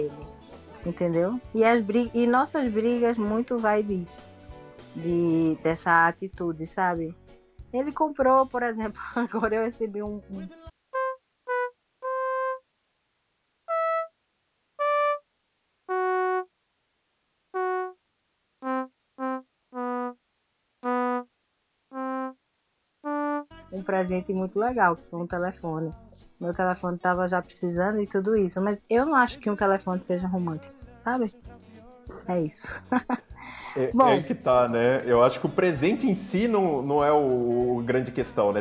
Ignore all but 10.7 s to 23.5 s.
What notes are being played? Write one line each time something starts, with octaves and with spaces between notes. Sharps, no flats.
C5
B4
C5
E5
D5
F#4
F#4
C4
C4
B3
B3
C4
D4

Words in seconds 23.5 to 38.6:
um presente muito legal, que foi um telefone. Meu telefone tava já precisando e tudo isso. Mas eu não acho que um telefone seja romântico, sabe? É isso. é, Bom, é que tá, né? Eu acho que o presente em si não, não é o, o grande questão, né?